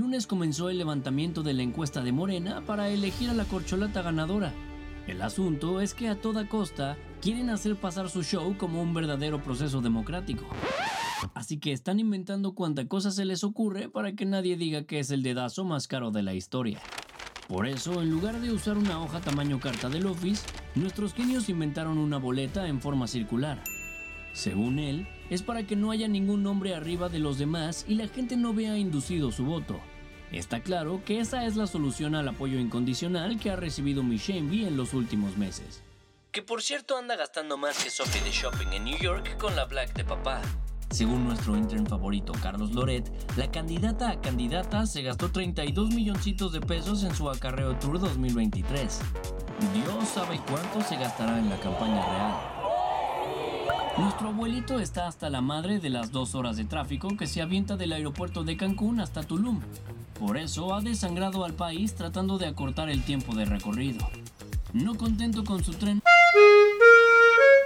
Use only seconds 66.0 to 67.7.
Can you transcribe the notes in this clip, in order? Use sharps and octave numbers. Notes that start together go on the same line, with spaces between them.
F5
G#4
A#4
C#5